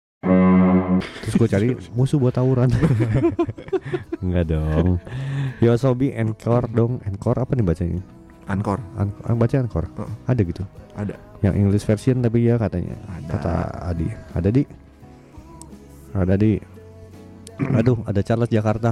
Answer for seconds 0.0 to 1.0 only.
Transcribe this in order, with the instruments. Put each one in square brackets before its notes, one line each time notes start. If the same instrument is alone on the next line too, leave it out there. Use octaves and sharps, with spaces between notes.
[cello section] F#2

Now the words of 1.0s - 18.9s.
terus gua cari musuh buat tawuran. Enggak dong. Yosobi Encore dong. Encore apa nih bacanya? Ankor An ah, baca Encore Heeh. ada gitu? Ada. yang English version tapi ya katanya. Ada. kata Adi. Ada di? Ada di. Aduh ada Charles Jakarta.